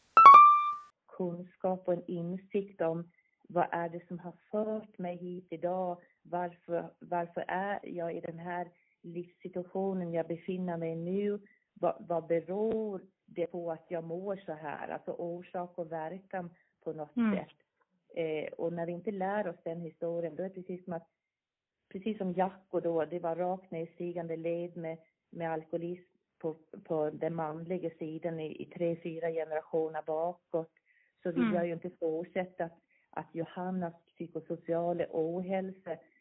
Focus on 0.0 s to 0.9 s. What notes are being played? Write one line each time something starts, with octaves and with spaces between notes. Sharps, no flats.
E6
C#6
D6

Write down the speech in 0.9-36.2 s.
kunskap och en insikt om vad är det som har fört mig hit idag? Varför, varför är jag i den här livssituationen jag befinner mig nu? Vad, vad beror det på att jag mår så här? Alltså orsak och verkan på något mm. sätt. Eh, och när vi inte lär oss den historien, då är det precis som att, precis som Jacko då, det var rakt ner i stigande led med, med alkoholism på, på den manliga sidan i, i tre, fyra generationer bakåt. Så vill mm. jag ju inte fortsätta att, att Johannas psykosociala ohälsa